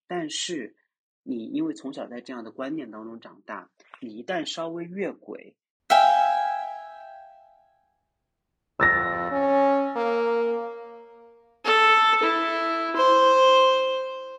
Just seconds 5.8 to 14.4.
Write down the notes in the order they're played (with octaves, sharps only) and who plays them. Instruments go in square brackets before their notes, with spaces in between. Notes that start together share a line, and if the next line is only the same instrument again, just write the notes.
[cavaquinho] E5 F5 G5 G#5
[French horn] F2 [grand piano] E6 A6 A#6
[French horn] C#4
A#3
[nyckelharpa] A4
E4
C5